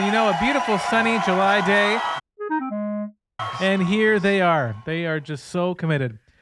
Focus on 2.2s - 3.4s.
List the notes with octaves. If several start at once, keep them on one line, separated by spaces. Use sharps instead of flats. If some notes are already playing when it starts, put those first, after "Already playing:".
G#4
D#4
C4
G#3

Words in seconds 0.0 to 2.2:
You know, a beautiful sunny July day,